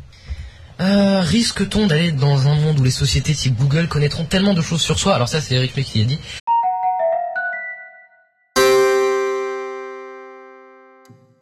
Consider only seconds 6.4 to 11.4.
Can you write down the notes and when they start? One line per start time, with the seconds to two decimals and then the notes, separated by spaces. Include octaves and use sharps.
6.47 A#5
6.63 F#5
6.83 F#5
6.99 E5
7.12 F5
7.36 F#6
7.53 B6
8.56 C4 G4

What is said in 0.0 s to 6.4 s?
Euh, risque-t-on d'aller dans un monde où les sociétés type Google connaîtront tellement de choses sur soi? Alors ça, c'est Eric May qui l'a dit.